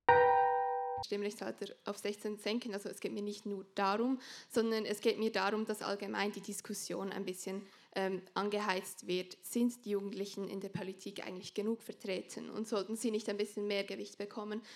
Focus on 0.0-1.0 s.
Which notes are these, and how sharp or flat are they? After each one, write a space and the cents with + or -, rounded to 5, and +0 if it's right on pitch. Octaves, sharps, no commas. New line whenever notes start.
B4 -15 G5 +0 A#5 +0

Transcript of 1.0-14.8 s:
Stimmrechtsalter auf 16 senken. Also es geht mir nicht nur darum, sondern es geht mir darum, dass allgemein die Diskussion ein bisschen ähm, angeheizt wird, sind die Jugendlichen in der Politik eigentlich genug vertreten und sollten sie nicht ein bisschen mehr Gewicht bekommen,